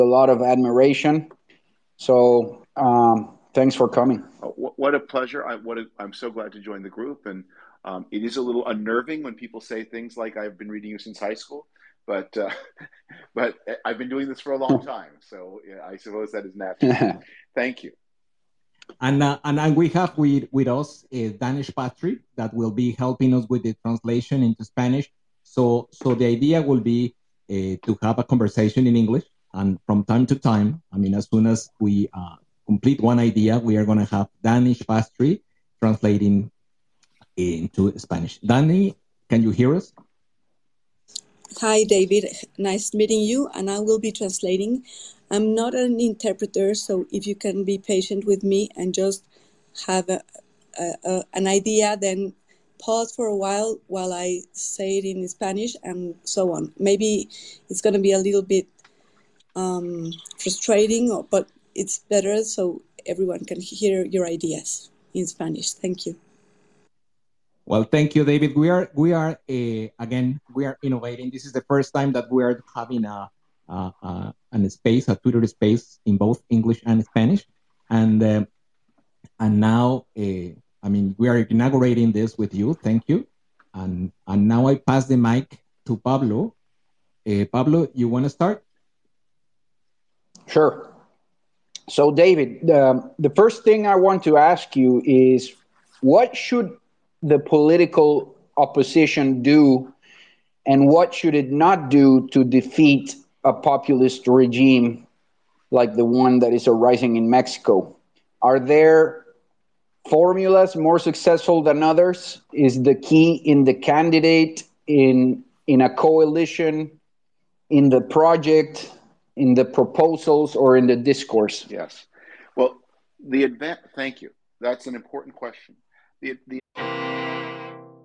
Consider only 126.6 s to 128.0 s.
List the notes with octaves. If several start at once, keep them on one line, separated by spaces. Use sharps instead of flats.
C3 E3 A#3 C4